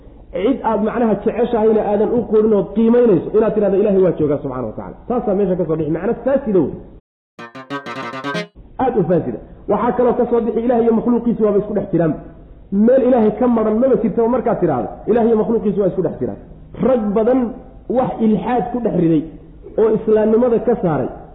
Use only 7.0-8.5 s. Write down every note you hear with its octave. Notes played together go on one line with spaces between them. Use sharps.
A#2
C3
C#3
A#2
C3
A#2
C3
C#3
F3 G#3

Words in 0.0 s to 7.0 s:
cid aad macnaha jeceshahayna aadan u quudhin ood qiimaynayso inaad tidhahda ilahay waa joogaa subxana wa tacala taasaa meesha ka soo dhixi macna faasida wey